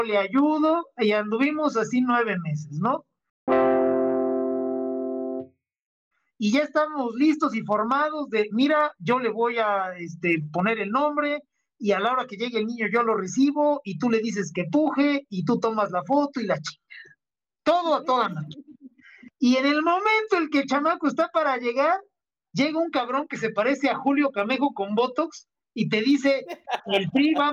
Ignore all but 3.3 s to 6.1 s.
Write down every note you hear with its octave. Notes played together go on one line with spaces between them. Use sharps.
C4 F4 G4 C5 E5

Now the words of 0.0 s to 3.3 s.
le ayudo y anduvimos así nueve meses, ¿no?